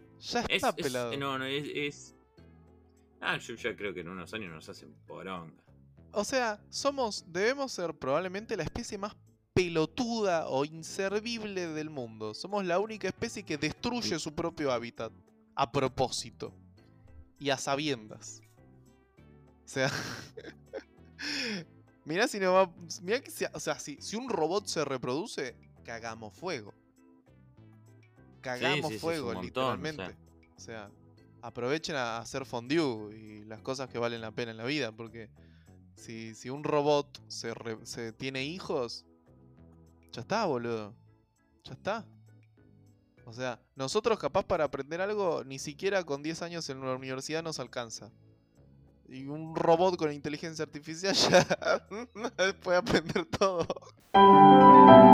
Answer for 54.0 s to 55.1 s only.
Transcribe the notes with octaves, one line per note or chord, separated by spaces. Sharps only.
G3 G5 B5
D3
C4
B5
G3 A5
B2 E5 G5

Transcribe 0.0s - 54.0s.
ya Es, está es- pelado. no, no, es, es- Ah, yo ya creo que en unos años nos hacen poronga. O sea, somos, debemos ser probablemente la especie más pelotuda o inservible del mundo. Somos la única especie que destruye su propio hábitat. A propósito. Y a sabiendas. O sea. mirá si no va. Mirá que si, o sea, si, si un robot se reproduce, cagamos fuego. Cagamos sí, sí, fuego, montón, literalmente. O sea, aprovechen a hacer fondue y las cosas que valen la pena en la vida, porque si, si un robot se, re- se tiene hijos, ya está, boludo. Ya está. O sea, nosotros capaz para aprender algo, ni siquiera con 10 años en la universidad nos alcanza. Y un robot con inteligencia artificial ya puede aprender todo